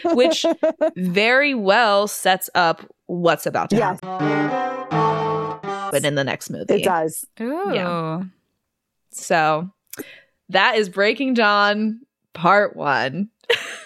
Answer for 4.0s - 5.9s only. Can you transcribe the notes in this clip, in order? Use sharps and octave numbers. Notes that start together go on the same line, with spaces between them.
F#3
D3 G3 G#3
B3 C4
G2 D#3 A3
G3 G4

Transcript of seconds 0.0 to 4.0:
which very well sets up what's about to Yes.